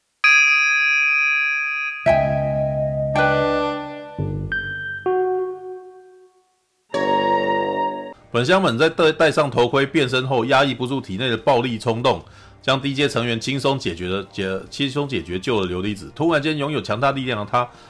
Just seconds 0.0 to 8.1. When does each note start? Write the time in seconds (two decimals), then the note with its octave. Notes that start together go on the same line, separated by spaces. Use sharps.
0.24 D#6 G#6 D7 D#7
2.06 C#2 B2 D#5 E5 G5 G#5
3.15 D4 B4 G5
4.19 G1
4.52 G6
5.06 F#4
6.94 G1 C#5 A#5